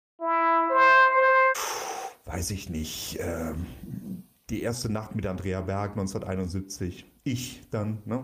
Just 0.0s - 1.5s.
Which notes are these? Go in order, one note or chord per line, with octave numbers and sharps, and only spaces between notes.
E4
C5
C5